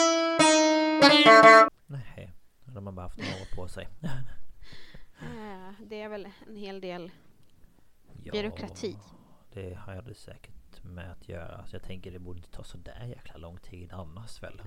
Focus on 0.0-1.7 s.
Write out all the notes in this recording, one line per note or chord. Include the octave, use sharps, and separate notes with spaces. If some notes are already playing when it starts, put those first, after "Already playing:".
Already playing: E4
D#4
C#4
D4
A3
A3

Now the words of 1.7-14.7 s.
Nej. De har bara haft några år på sig. Eh, det är väl en hel del Ja, byråkrati. Det har jag det säkert med att göra. Så jag tänker det borde inte ta så där jäkla lång tid annars väl.